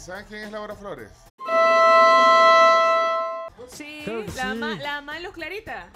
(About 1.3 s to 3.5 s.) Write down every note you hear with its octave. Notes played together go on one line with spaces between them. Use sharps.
E5 C6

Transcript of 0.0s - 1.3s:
¿Saben quién es Laura Flores?